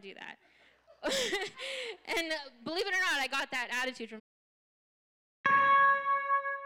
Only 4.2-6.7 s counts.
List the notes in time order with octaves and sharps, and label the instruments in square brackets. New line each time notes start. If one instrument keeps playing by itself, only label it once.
[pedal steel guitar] C#5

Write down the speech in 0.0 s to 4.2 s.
do that. and uh, believe it or not, I got that attitude from